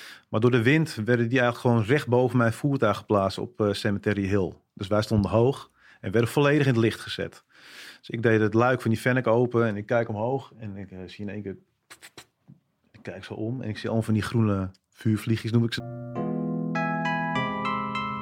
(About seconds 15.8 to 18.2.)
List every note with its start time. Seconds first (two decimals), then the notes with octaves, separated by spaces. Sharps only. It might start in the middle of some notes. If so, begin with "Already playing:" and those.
Already playing: B2 B3 F4 D5 F5
16.16 E3 G#3 B3 F4
16.75 E5 G#5
17.05 G#5 B5
17.35 C3 G#3 C4 B5 D6
17.65 C6 E6
17.95 C6 E6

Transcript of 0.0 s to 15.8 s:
Maar door de wind werden die eigenlijk gewoon recht boven mijn voertuig geplaatst op uh, Cemetery Hill. Dus wij stonden hoog. En werden volledig in het licht gezet. Dus ik deed het luik van die Fennec open en ik kijk omhoog. En ik eh, zie in één keer... Ik kijk zo om en ik zie allemaal van die groene vuurvliegjes, noem ik ze